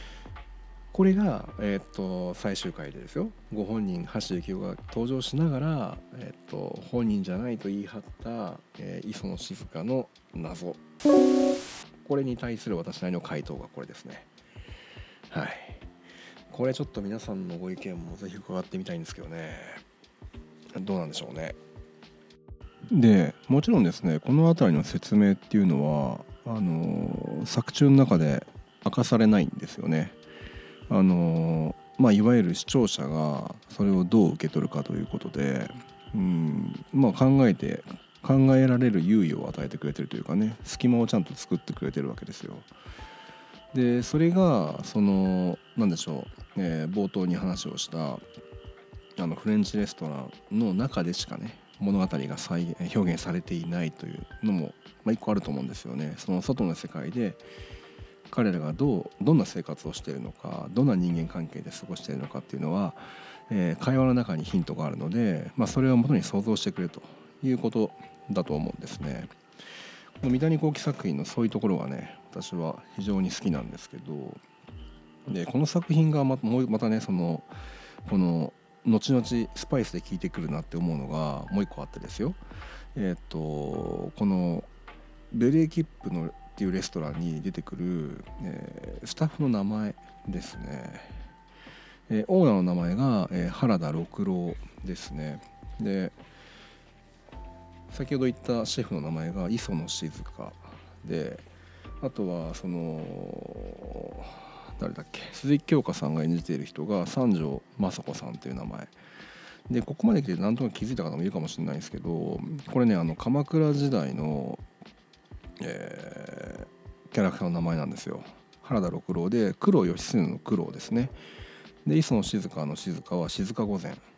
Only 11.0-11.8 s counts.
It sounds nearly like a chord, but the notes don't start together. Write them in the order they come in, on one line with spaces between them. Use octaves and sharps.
D4 C#5 F#4 C4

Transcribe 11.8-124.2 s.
これに対する私なりの回答がこれですね。はい。これちょっと皆さんのご意見もぜひ伺ってみたいんですけどね。どうなんでしょうねでもちろんですねこの辺りの説明っていうのはあの作中の中で明かされないんですよねあのまあいわゆる視聴者がそれをどう受け取るかということでうんまあ考えて考えられる猶予を与えてくれてるというかね隙間をちゃんと作ってくれてるわけですよ。でそれがその何でしょう、えー、冒頭に話をしたあのフレンチレストランの中でしかね物語が再表現されていないというのも、まあ、一個あると思うんですよね。その外の世界で彼らがどうどんな生活をしているのかどんな人間関係で過ごしているのかっていうのは、えー、会話の中にヒントがあるので、まあ、それをもとに想像してくれということだと思うんですね。この三谷幸喜作品のそういうところがね私は非常に好きなんですけどでこの作品がままたねそのこの後々スパイスで効いてくるなって思うのがもう一個あってですよ。えっ、とこのベレーキップのっていうレストランに出てくる、えー、スタッフの名前ですね、えー、オーナーの名前が、えー、原田六郎ですね。で先ほど言ったシェフの名前が磯野静香であとはその誰だっけ？鈴木京香さんが演じている人が三条雅子さんという名前。でここまで来て何となく気づいた方もいるかもしれないですけどこれねあの鎌倉時代のえー、キャラクターの名前なんですよ。原田六郎で黒義経の黒ですね。で磯野静香の静香は静香御前。